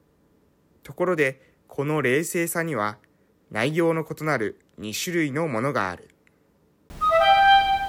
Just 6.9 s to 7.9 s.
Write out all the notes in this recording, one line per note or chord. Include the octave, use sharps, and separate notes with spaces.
D#6
E5
G5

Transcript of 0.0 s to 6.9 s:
ところで、この冷静さには、内容の異なる2種類のものがある。